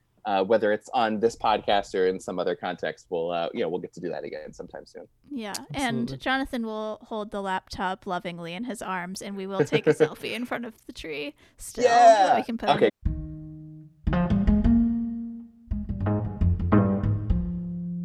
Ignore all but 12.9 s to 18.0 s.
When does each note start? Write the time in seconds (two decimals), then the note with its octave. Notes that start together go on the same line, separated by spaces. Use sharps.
13.05 D#3
14.07 D#3
14.13 F3
14.30 G3
14.47 G#3
14.64 A#3
15.71 G#3
15.89 G3
16.00 G2
16.06 G#2
16.24 G2
16.41 F2
16.59 F2
16.72 G#2
16.77 G2
17.03 G#2
17.30 F3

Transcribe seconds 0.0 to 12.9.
uh, whether it's on this podcast or in some other context, we'll uh, you know we'll get to do that again sometime soon. yeah, Absolutely. and Jonathan will hold the laptop lovingly in his arms, and we will take a selfie in front of the tree. Still, that we can put Okay.